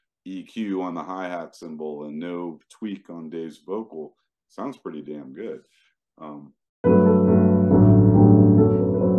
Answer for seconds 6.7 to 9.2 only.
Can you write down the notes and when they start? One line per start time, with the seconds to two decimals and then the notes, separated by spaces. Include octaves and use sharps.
6.84 G2 F#3 A3 B4
7.06 A4
7.27 G2 F#3 A3
7.71 A1 G2 D3 F#3 A3
8.14 A1 G2 D3 F#3 A3 G4
8.57 F#2 F#3 B3 A4
8.79 B4
8.94 B4
9.01 F#3 B3 C5